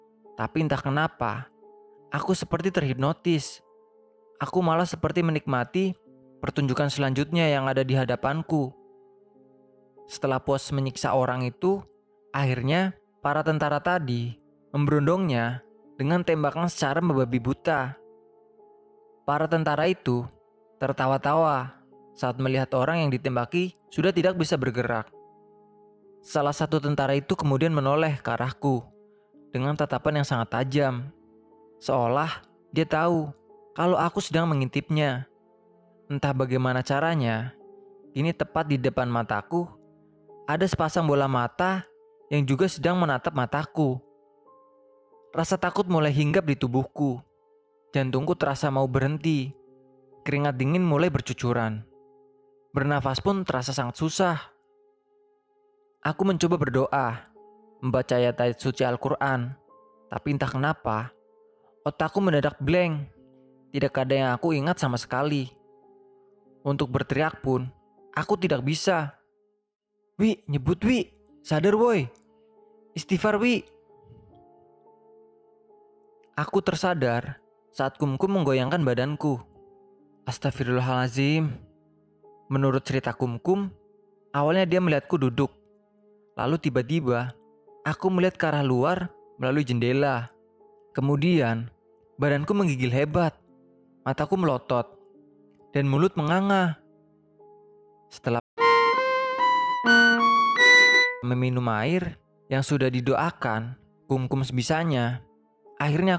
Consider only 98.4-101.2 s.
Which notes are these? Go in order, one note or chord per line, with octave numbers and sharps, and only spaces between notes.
A#4 C6
C5
B5
A#3 F#6
C#6
B4 B6